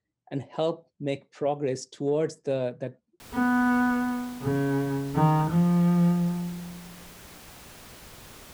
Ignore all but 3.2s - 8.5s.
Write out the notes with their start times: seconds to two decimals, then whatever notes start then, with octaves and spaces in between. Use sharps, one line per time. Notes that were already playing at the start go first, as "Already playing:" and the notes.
3.34 B3
4.42 C#3
5.15 D#3
5.50 F3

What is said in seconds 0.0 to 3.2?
and help make progress towards the that